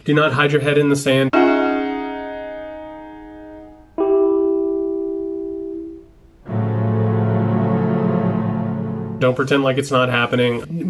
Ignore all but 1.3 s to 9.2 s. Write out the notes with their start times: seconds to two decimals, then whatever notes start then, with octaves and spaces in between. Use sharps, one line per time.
1.33 C#4 D#4 F4 G#4 E5 F#5
3.98 E4 G4
6.48 A2 C#3 F3 F#3 A3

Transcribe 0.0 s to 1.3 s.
Do not hide your head in the sand.